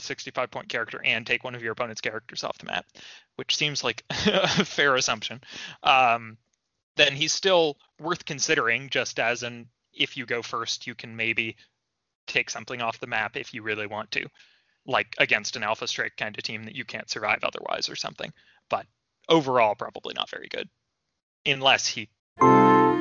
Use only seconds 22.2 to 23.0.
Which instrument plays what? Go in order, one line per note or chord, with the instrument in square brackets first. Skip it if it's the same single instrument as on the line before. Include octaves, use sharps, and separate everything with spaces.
[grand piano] C3 [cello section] G3 D#4 F4 [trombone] A4 [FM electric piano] C6